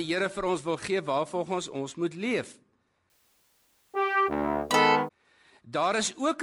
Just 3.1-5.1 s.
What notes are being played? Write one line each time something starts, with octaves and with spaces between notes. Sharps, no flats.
G4
D2
D#3 G#3 B3 A4 B5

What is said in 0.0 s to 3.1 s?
die Here vir ons wil gee waarvolgens ons moet leef.